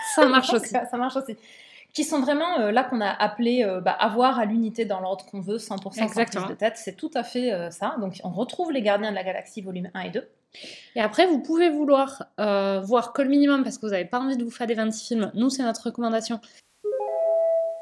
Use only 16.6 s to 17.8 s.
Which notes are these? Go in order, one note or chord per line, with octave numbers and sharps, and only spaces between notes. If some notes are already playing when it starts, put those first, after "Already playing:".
G#4
C5
G#5
E5